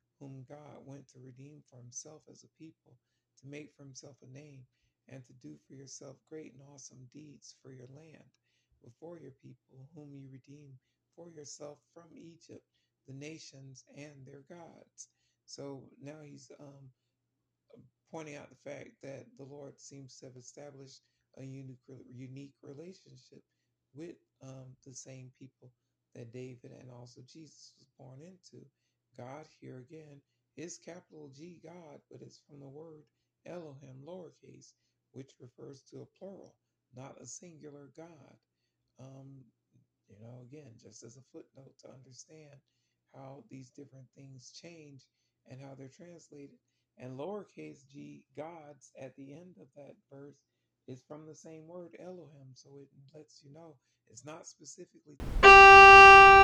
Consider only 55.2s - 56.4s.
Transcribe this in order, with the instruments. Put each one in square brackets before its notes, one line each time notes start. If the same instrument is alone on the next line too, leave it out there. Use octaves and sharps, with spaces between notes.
[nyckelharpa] G4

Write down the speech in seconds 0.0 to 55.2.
whom God went to redeem for himself as a people, to make for himself a name, and to do for yourself great and awesome deeds for your land, before your people, whom you redeem for yourself from Egypt, the nations and their gods. So now he's um, pointing out the fact that the Lord seems to have established a unique, unique relationship with um, the same people that David and also Jesus was born into. God here again is capital G God, but it's from the word Elohim, lowercase, which refers to a plural, not a singular God. Um, you know, again, just as a footnote to understand how these different things change and how they're translated. And lowercase g, gods, at the end of that verse is from the same word, Elohim. So it lets you know it's not specifically